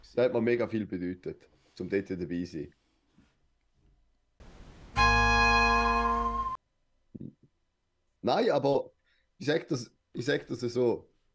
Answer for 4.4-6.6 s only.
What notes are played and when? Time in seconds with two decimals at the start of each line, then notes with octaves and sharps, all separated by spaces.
4.97 G#1 A#3 G#5 C6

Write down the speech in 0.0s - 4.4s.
Das Gewesen. hat mir mega viel bedeutet, zum dort dabei zu sein.